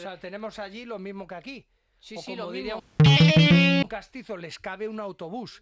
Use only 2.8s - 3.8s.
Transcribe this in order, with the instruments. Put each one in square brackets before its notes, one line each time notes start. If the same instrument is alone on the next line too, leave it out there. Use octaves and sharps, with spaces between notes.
[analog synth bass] D#3
[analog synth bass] D3 [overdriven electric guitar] C#4
[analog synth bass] E3 [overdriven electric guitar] D4
[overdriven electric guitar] D#4
[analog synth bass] E3 [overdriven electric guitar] D4
[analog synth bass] F3 [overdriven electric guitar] C#4